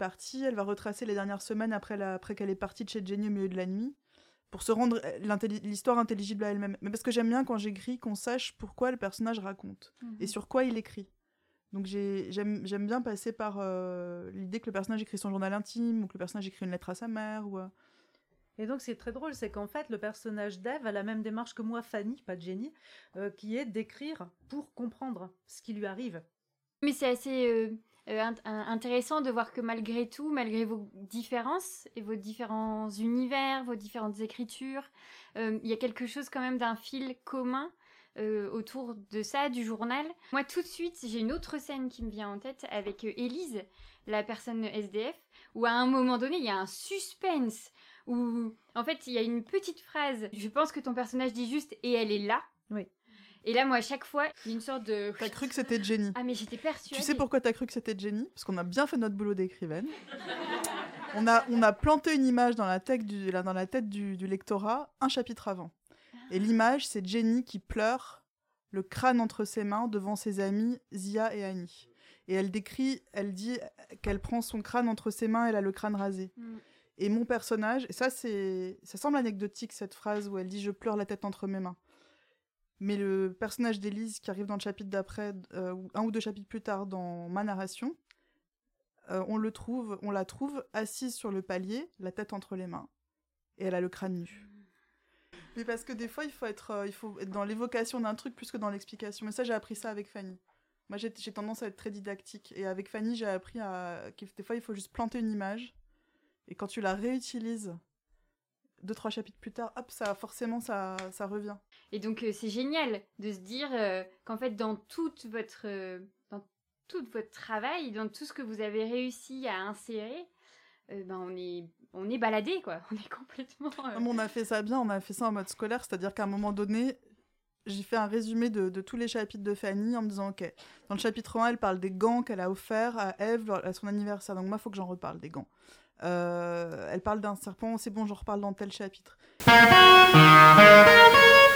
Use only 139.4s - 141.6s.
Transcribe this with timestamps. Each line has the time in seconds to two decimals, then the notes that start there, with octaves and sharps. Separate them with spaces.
139.48 A#3
139.72 F#4
140.15 D#3
140.58 G#3
140.87 A#4
141.14 C#5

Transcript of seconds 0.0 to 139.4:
partie. Elle va retracer les dernières semaines après, la- après qu'elle est partie de chez Jenny au milieu de la nuit, pour se rendre euh, l'histoire intelligible à elle-même. Mais parce que j'aime bien quand j'écris qu'on sache pourquoi le personnage raconte et sur quoi il écrit. Donc j'ai- j'aime bien passer par euh, l'idée que le personnage écrit son journal intime ou que le personnage écrit une lettre à sa mère. Ou, euh, Et donc c'est très drôle, c'est qu'en fait le personnage d'Ève a la même démarche que moi, Fanny, pas Jenny, euh, qui est d'écrire pour comprendre ce qui lui arrive. Mais c'est assez un- intéressant de voir que malgré tout, malgré vos différences et vos différents univers, vos différentes écritures, euh, il y a quelque chose quand même d'un fil commun euh, autour de ça, du journal. Moi, tout de suite, j'ai une autre scène qui me vient en tête avec euh, Élise, la personne SDF, où à un moment donné, il y a un suspense, où en fait, il y a une petite phrase, je pense que ton personnage dit juste «et elle est là». Oui. Et là, moi, à chaque fois, il y a une sorte de... T'as cru que c'était Jenny. Ah, mais j'étais persuadée. Tu sais pourquoi t'as cru que c'était Jenny? Parce qu'on a bien fait notre boulot d'écrivaine. on, a, on a planté une image dans la tête du, dans la tête du, du lectorat un chapitre avant. Et l'image, c'est Jenny qui pleure, le crâne entre ses mains, devant ses amis Zia et Annie. Et elle décrit, elle dit qu'elle prend son crâne entre ses mains, elle a le crâne rasé. Mm. Et mon personnage, et ça c'est, ça semble anecdotique cette phrase où elle dit je pleure la tête entre mes mains. Mais le personnage d'Élise qui arrive dans le chapitre d'après, euh, un ou deux chapitres plus tard dans ma narration, euh, on le trouve, on la trouve assise sur le palier, la tête entre les mains, et elle a le crâne nu. Mais parce que des fois il faut être, euh, il faut être dans l'évocation d'un truc plus que dans l'explication. Mais ça j'ai appris ça avec Fanny. Moi j'ai tendance à être très didactique et avec Fanny j'ai appris à que des fois il faut juste planter une image et quand tu la réutilises deux trois chapitres plus tard, hop ça forcément ça ça revient. Et donc euh, c'est génial de se dire euh, qu'en fait dans toute votre euh, dans tout votre travail, dans tout ce que vous avez réussi à insérer, ben on est on est baladé quoi, on est complètement. Non, mais on a fait ça bien, on a fait ça en mode scolaire, c'est-à-dire qu'à un moment donné, j'ai fait un résumé de, de tous les chapitres de Fanny en me disant, ok, dans le chapitre 1, elle parle des gants qu'elle a offerts à Eve à son anniversaire, donc moi, il faut que j'en reparle des gants. Euh, elle parle d'un serpent, c'est bon, j'en reparle dans tel chapitre.